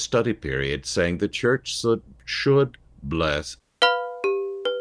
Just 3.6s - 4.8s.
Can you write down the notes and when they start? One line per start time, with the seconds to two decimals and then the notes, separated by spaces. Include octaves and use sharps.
3.82 B4 F5 B5 F6
4.24 G4
4.65 B4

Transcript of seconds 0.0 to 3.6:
study period saying the church should, should bless